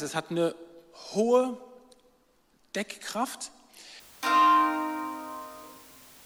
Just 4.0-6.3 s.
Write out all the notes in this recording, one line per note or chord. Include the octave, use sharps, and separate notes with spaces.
C4 D#4 A#4 F5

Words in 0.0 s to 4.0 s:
Es hat eine hohe Deckkraft.